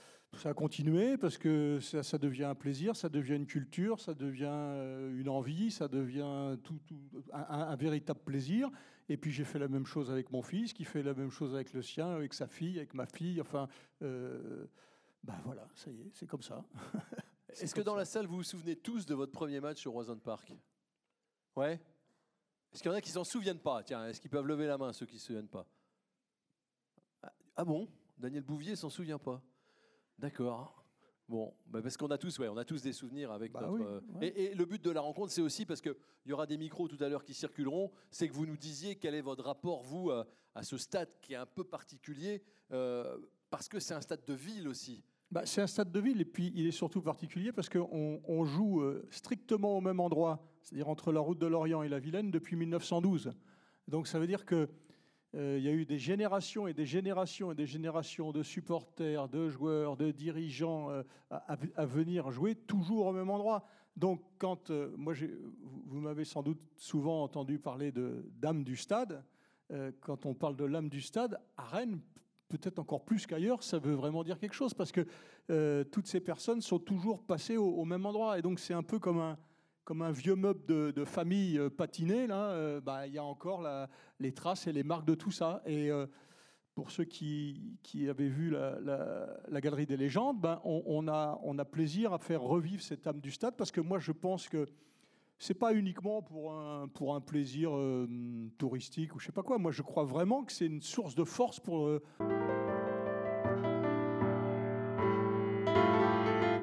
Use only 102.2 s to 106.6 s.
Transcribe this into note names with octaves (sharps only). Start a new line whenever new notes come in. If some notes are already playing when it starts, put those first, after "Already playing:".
Already playing: A2 G3 E4
G4
A#4
C5
A2 G3 D5
C5
D5
E5
A#2 G3 D5
E4
D4
A#2 G3
A2 G3
E4
A2 G3 F4
A4
G4
A4
F4